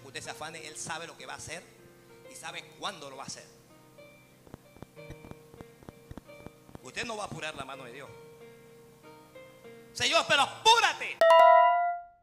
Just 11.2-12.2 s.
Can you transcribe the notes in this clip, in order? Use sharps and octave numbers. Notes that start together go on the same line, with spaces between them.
E5
B5
F5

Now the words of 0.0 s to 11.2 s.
que usted se afane, Él sabe lo que va a hacer y sabe cuándo lo va a hacer. Usted no va a apurar la mano de Dios. Señor, pero apúrate.